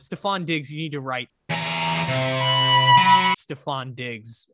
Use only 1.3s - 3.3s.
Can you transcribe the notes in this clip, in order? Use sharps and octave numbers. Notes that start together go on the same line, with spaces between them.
E2 A#5
C3
B5
F#3